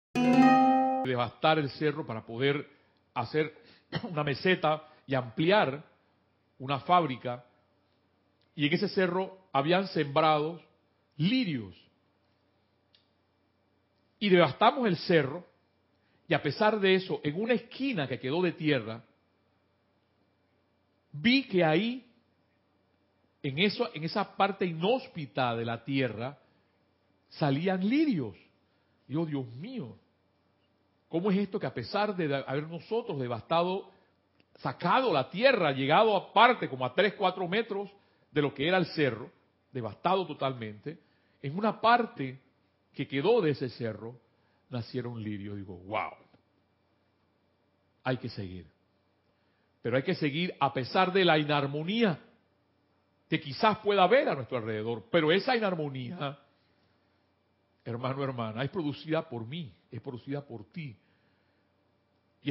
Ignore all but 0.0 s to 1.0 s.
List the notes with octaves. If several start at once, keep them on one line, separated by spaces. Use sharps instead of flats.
B3
C5
C4
D#5